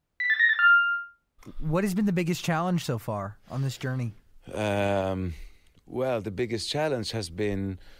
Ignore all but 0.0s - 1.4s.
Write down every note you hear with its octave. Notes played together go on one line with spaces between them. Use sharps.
B6
A6
A#6
A6
F6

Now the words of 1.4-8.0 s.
What has been the biggest challenge so far on this journey? Um, well, the biggest challenge has been